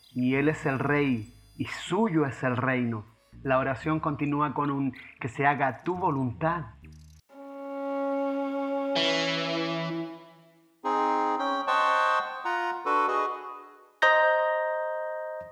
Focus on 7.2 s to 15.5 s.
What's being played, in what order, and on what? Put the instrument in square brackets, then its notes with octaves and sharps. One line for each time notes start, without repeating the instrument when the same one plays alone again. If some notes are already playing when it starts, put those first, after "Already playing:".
[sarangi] C#4
[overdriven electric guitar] E3
[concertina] C4 D#4 G#4
C#4 G5
C5 D#5 F#5 G5 A5 C#6
F4 F#5 A#5
D4 F#4 A4 B4
F#4 G#4 B4 D#5
[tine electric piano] C5 D#5 A#5 G6 A#6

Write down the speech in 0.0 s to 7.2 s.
Y Él es el Rey y suyo es el reino. La oración continúa con un que se haga tu voluntad.